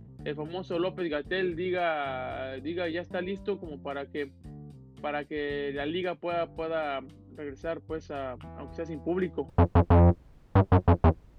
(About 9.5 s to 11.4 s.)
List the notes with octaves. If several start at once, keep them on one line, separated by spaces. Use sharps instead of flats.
F2
F2
F2
G2
F#2
F2
E2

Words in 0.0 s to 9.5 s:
el famoso López Gatel diga, diga ya está listo como para que para que la liga pueda, pueda regresar pues a, aunque sea sin público.